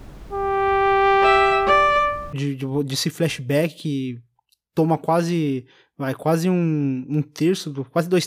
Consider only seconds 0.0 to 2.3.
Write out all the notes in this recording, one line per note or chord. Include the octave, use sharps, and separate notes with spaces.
G4
E5
D5